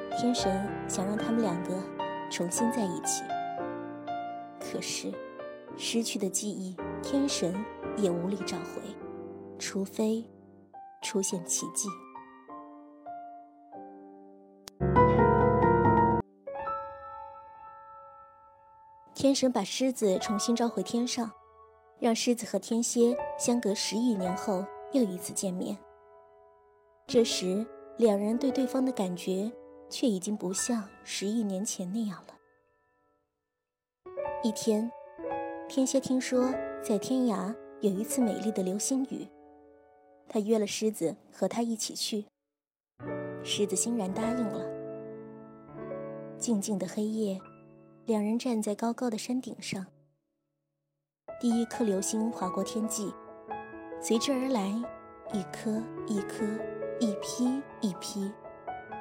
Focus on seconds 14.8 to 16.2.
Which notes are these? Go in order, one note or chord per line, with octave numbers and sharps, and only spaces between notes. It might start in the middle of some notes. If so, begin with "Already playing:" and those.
Already playing: C#2 F#3
A2 B4 B5
G#3 A#4 A#5
A2 B4 B5
F3 A#4 A#5
A2 A#4 A#5
A#5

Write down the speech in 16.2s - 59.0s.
天神把狮子重新召回天上，让狮子和天蝎相隔十亿年后又一次见面。这时，两人对对方的感觉却已经不像十亿年前那样了。一天。天蝎听说，在天涯有一次美丽的流星雨，他约了狮子和他一起去。狮子欣然答应了。静静的黑夜，两人站在高高的山顶上。第一颗流星划过天际，随之而来，一颗一颗，一批一批，